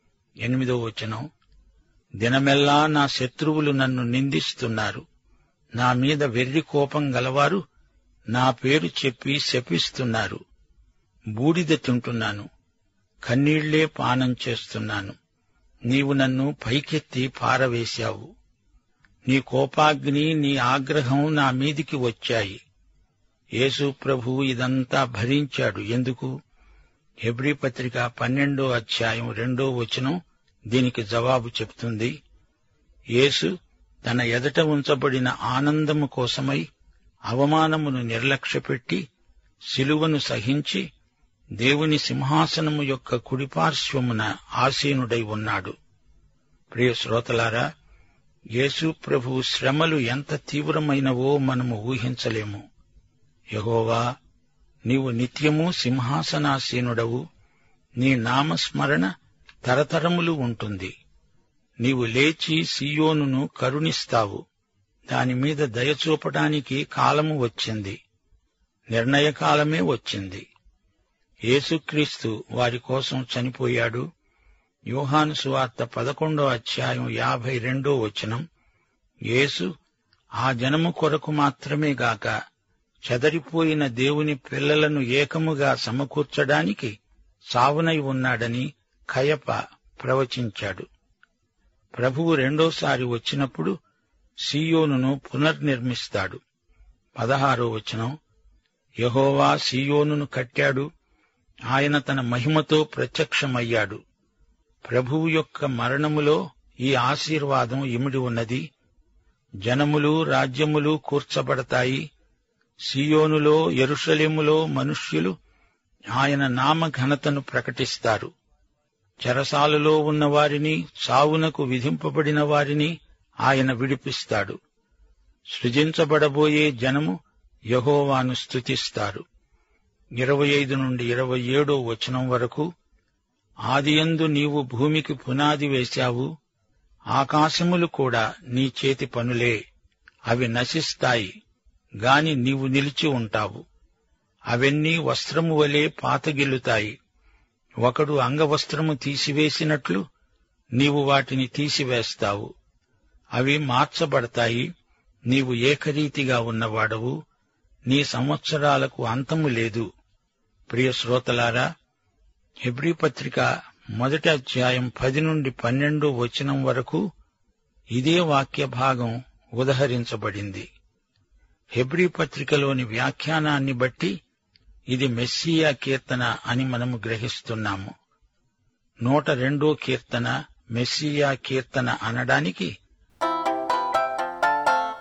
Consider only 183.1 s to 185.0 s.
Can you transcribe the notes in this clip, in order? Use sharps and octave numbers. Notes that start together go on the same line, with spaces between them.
F3 C4 E4
C3 E4 G4
F3 C4 G4 B4
C3 E5 G5
F3 C4
D3 F5 A5
A3 C4 F5 A5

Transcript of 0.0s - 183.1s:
ఎనిమిదో వచనం. దినమెల్లా నా శత్రువులు నన్ను నిందిస్తున్నారు. నా మీద వెర్రి కోపం గలవారు నా పేరు చెప్పి శపిస్తున్నారు. బూడిద తింటున్నాను. కన్నీళ్ళే పానం చేస్తున్నాను. నీవు నన్ను పైకెత్తి పారవేశావు. నీ కోపాగ్ని నీ ఆగ్రహం నా మీదికి వచ్చాయి. యేసు ప్రభు ఇదంతా భరించాడు. ఎందుకు? హెబ్రీ పత్రిక పన్నెండో అధ్యాయం రెండో వచనం దీనికి జవాబు చెప్తుంది. యేసు తన ఎదట ఉంచబడిన ఆనందము కోసమై అవమానమును నిర్లక్ష్యపెట్టి శిలువను సహించి దేవుని సింహాసనము యొక్క కుడిపార్శ్వమున ఆసీనుడై ఉన్నాడు. ప్రియ శ్రోతలారా యేసు ప్రభు శ్రమలు ఎంత తీవ్రమైనవో మనము ఊహించలేము. యహోవా నీవు నిత్యము సింహాసనాసీనుడవు. నీ నామస్మరణ తరతరములు ఉంటుంది. నీవు లేచి సియోనును కరుణిస్తావు. దానిమీద దయచూపటానికి కాలము వచ్చింది. నిర్ణయకాలమే వచ్చింది. యేసుక్రీస్తు వారి కోసం చనిపోయాడు. యోహాను సువార్త పదకొండో అధ్యాయం యాభై రెండో వచనం. యేసు ఆ జనము కొరకు మాత్రమే గాక చెదరిపోయిన దేవుని పిల్లలను ఏకముగా సమకూర్చడానికి సావునై ఉన్నాడని కయప ప్రవచించాడు. ప్రభువు రెండోసారి వచ్చినప్పుడు సీయోనును పునర్నిర్మిస్తాడు. పదహారో వచనం. యహోవా సీయోనును కట్టాడు. ఆయన తన మహిమతో ప్రత్యక్షమయ్యాడు. ప్రభువు యొక్క మరణములో ఈ ఆశీర్వాదం ఇమిడి ఉన్నది. జనములు రాజ్యములు కూర్చబడతాయి. సియోనులో ఎరుషలేములో మనుష్యులు ఆయన నామ ఘనతను ప్రకటిస్తారు. చెరసాలలో ఉన్నవారిని సావునకు విధింపబడిన వారిని ఆయన విడిపిస్తాడు. సృజించబడబోయే జనము యహోవాను స్తుతిస్తారు. ఇరవై ఐదు నుండి ఇరవై ఏడో వచనం వరకు ఆదియందు నీవు భూమికి పునాది వేశావు ఆకాశములు కూడా నీ చేతి పనులే అవి నశిస్తాయి గాని నీవు నిలిచి ఉంటావు. అవన్నీ వస్త్రము వలె పాతగిల్లుతాయి. ఒకడు అంగవస్త్రము తీసివేసినట్లు నీవు వాటిని తీసివేస్తావు. అవి మార్చబడతాయి. నీవు ఏకరీతిగా ఉన్నవాడవు. నీ సంవత్సరాలకు అంతము లేదు. ప్రియ శ్రోతలారా హెబ్రీ పత్రిక మొదటి అధ్యాయం పది నుండి పన్నెండు వచనం వరకు ఇదే వాక్య భాగం ఉదహరించబడింది. హెబ్రీ పత్రికలోని వ్యాఖ్యానాన్ని బట్టి ఇది మెస్సియా కీర్తన అని మనము గ్రహిస్తున్నాము. నూట రెండో కీర్తన మెస్సియా కీర్తన అనడానికి